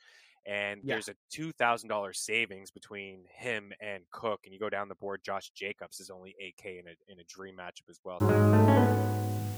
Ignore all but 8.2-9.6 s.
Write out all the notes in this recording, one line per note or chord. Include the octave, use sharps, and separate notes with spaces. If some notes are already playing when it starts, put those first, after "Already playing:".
Already playing: G#2 F#3
G#3
A3
C#4
B3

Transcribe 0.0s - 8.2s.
And yeah. there's a two thousand dollars savings between him and Cook, and you go down the board. Josh Jacobs is only eight K in a in a dream matchup as well.